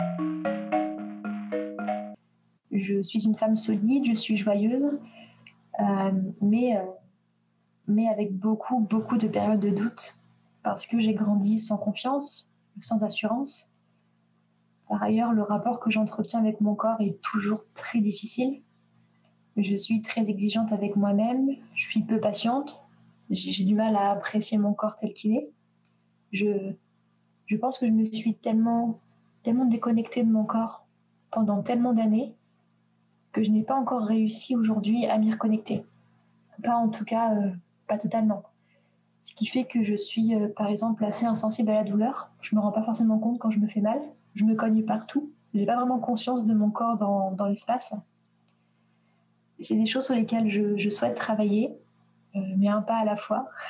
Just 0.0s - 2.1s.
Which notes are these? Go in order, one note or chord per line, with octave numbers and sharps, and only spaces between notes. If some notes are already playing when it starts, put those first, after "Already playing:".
Already playing: F3 D#5 F#5
D#4
G#3 C#5 F5
D#4 D#5 F#5
G#3
G#3
D#4 B4 D#5
G#3
D#5 F#5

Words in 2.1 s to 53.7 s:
Je suis une femme solide, je suis joyeuse, euh, mais, mais avec beaucoup, beaucoup de périodes de doute parce que j'ai grandi sans confiance, sans assurance. Par ailleurs, le rapport que j'entretiens avec mon corps est toujours très difficile. Je suis très exigeante avec moi-même, je suis peu patiente, j'ai du mal à apprécier mon corps tel qu'il est. Je, je pense que je me suis tellement, tellement déconnectée de mon corps pendant tellement d'années que je n'ai pas encore réussi aujourd'hui à m'y reconnecter. Pas en tout cas, euh, pas totalement. Ce qui fait que je suis, euh, par exemple, assez insensible à la douleur. Je me rends pas forcément compte quand je me fais mal. Je me cogne partout. J'ai pas vraiment conscience de mon corps dans, dans l'espace. C'est des choses sur lesquelles je, je souhaite travailler, euh, mais un pas à la fois.